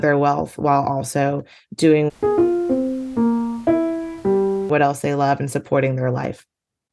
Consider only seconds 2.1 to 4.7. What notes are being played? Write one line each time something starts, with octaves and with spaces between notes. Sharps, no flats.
G#4
F4
C4
A#3
E4
G3